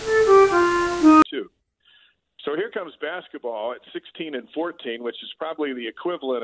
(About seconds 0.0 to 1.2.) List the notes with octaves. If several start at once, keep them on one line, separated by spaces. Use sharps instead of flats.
A4
G4
F4
D#4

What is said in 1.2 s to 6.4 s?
too. So here comes basketball at 16 and 14, which is probably the equivalent